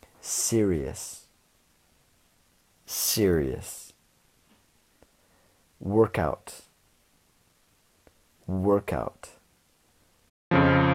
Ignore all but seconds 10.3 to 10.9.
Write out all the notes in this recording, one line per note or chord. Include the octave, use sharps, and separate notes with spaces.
F2 C#3 F3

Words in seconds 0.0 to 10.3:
Serious. Serious. Workout. Workout